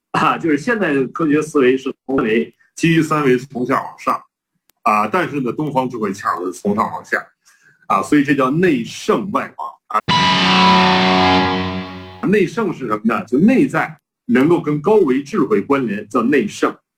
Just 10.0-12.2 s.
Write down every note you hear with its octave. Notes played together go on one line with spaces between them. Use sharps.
F#2 B5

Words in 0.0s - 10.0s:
啊，就是现在的科学思维是从维基于三维从下往上，啊，但是呢，东方智慧强的是从上往下，啊，所以这叫内圣外王啊。